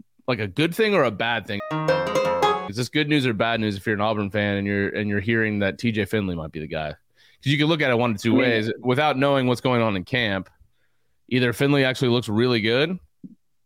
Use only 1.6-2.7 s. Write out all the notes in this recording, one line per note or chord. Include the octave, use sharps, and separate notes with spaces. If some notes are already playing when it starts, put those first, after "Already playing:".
Already playing: D#5
D#3
F2 C5
G#3
C5
F2
F#3 G#4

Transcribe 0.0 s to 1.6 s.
like a good thing or a bad thing?